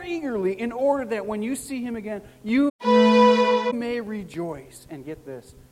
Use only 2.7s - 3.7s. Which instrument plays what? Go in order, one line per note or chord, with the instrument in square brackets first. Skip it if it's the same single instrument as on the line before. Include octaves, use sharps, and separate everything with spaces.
[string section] A3 B4